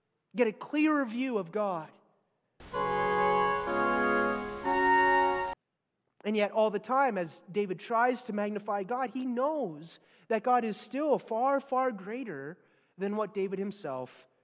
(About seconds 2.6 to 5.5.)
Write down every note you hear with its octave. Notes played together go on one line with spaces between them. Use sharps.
C#3 F#3 G#4 B4 C#5 C6
G#3 B3 C#4 F4 G#4 C#5
C#4 F#4 A#5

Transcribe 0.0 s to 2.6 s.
Get a clearer view of God.